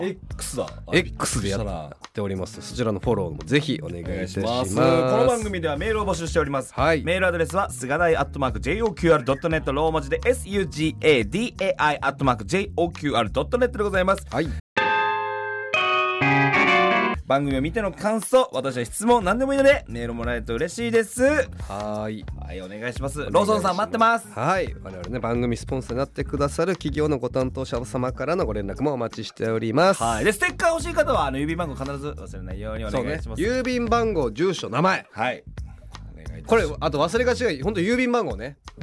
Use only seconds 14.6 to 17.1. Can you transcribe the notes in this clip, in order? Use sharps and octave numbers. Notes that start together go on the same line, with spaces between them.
G#4 C5 A5
F#4 D#5
C#3 C#4 G4 G#4
G#3 C#4 D4 F#4 G4
F#3 F4 F#4 D5
G3 A#3 E4 F#4 C5